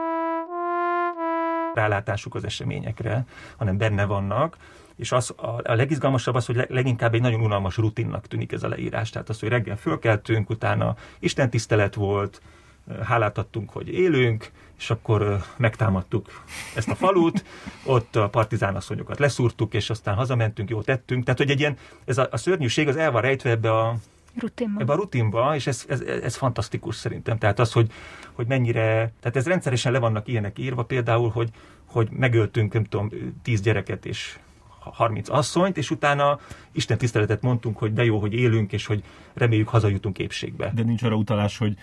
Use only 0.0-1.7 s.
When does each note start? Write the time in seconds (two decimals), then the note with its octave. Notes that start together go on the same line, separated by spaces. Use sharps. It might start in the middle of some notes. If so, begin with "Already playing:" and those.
Already playing: E4
0.49 F4
1.16 E4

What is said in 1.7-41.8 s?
rálátásuk az eseményekre, hanem benne vannak, és az, a, a legizgalmasabb az, hogy leginkább egy nagyon unalmas rutinnak tűnik ez a leírás. Tehát az, hogy reggel fölkeltünk, utána Isten tisztelet volt, hálát adtunk, hogy élünk, és akkor megtámadtuk ezt a falut, ott a partizánasszonyokat leszúrtuk, és aztán hazamentünk, jó tettünk. Tehát, hogy egy ilyen, ez a, a szörnyűség az el van rejtve ebbe a, rutinba. Ebbe a rutinba, és ez, ez, ez fantasztikus szerintem. Tehát az, hogy, hogy mennyire, tehát ez rendszeresen le vannak ilyenek írva, például, hogy, hogy megöltünk, nem tudom, tíz gyereket, és 30 asszonyt, és utána Isten tiszteletet mondtunk, hogy de jó, hogy élünk, és hogy reméljük hazajutunk épségbe. De nincs arra utalás, hogy,